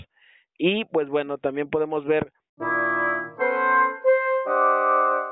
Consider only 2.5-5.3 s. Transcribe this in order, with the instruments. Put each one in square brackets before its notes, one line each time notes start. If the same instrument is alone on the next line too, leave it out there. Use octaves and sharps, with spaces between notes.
[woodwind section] A#2 D#3 D4 E4
B3 C#4 A4 B4 C5
C5
D4 G4 C5 D#5 F#5 D6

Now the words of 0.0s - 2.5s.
y pues bueno, también podemos ver